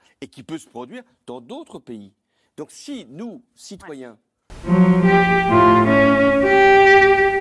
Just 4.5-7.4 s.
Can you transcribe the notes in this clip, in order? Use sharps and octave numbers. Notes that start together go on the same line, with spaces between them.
F3 F#3
G4
A2 F4
C#4
G4